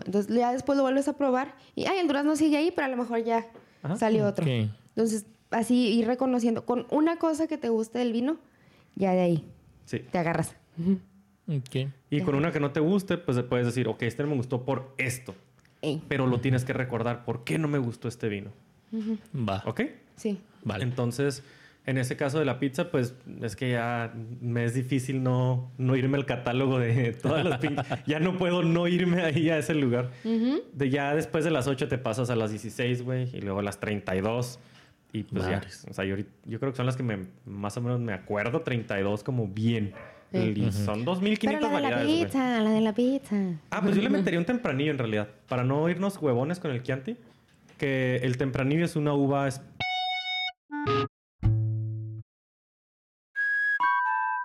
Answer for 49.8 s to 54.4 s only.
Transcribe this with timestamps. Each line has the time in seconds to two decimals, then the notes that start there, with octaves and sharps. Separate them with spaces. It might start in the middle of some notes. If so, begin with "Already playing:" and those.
49.81 F#5
50.72 D4
50.87 A#2 C#3 G#4
51.43 A2 E4
53.36 G#6
53.80 B5 C#6 G6
54.05 A5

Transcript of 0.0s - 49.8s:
Entonces ya después lo vuelves a probar y, ay, el durazno sigue ahí, pero a lo mejor ya Ajá. salió otro. Entonces, así ir reconociendo. Con una cosa que te guste del vino, ya de ahí Sí. te agarras. Ok. Y con una que no te guste, pues puedes decir, ok, este no me gustó por esto. Ey, Pero lo tienes que recordar, ¿por qué no me gustó este vino? Va. ¿Ok? Sí. Vale. Entonces, en ese caso de la pizza, pues es que ya me es difícil no, no irme al catálogo de todas las pinches. ya no puedo no irme ahí a ese lugar. de ya después de las 8 te pasas a las 16, güey, y luego a las 32. Y pues Madres. ya. O sea, yo, ahorita- yo creo que son las que me, más o menos me acuerdo, 32 como bien. Sí. Y son 2.500 Pero la de la variedades, güey. pizza, la de la pizza. Ah, pues yo le metería un tempranillo en realidad. Para no irnos huevones con el Chianti. Que el tempranillo es una uva